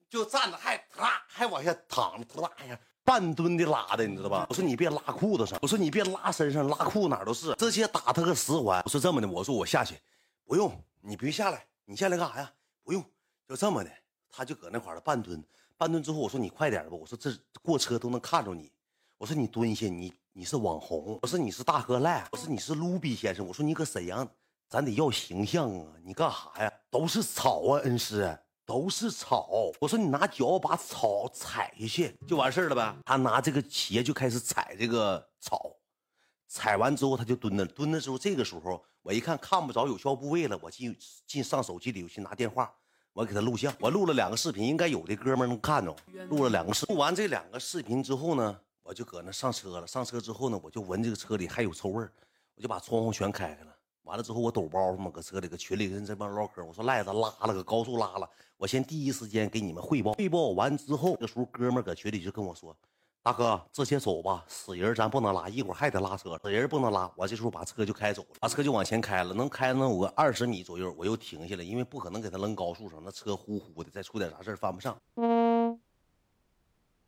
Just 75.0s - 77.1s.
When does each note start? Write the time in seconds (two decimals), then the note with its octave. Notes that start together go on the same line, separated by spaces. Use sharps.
75.18 A#3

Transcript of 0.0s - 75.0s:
就站着还啪还往下躺着，啪呀，半蹲的拉的，你知道吧？我说你别拉裤子上，我说你别拉身上，拉裤哪都是，直接打他个十环。我说这么的，我说我下去，不用，你别下来，你下来干啥呀？不用，就这么的，他就搁那块了半蹲，半蹲之后，我说你快点吧，我说这过车都能看着你，我说你蹲下，你你是网红，我说你是大哥赖，我说你是卢比先生，我说你搁沈阳，咱得要形象啊，你干啥呀？都是草啊，恩师。都是草。我说你拿脚把草踩下去就完事儿了呗。他拿这个鞋就开始踩这个草，踩完之后他就蹲那，蹲那之后这个时候我一看看不着有效部位了，我进进上手机里我去拿电话，我给他录像，我录了两个视频，应该有的哥们能看着。录了两个视，录完这两个视频之后呢，我就搁那上车了。上车之后呢，我就闻这个车里还有臭味儿，我就把窗户全开开了。完了之后，我抖包袱嘛，搁车里，搁群里跟这帮唠嗑。我说赖子拉了，搁高速拉了。我先第一时间给你们汇报。汇报完之后，这时候哥们搁群里就跟我说：“大哥，直接走吧，死人咱不能拉，一会儿还得拉车，死人不能拉。”我这时候把车就开走了，把车就往前开了，能开能有个二十米左右，我又停下来，因为不可能给他扔高速上，那车呼呼的，再出点啥事翻不上。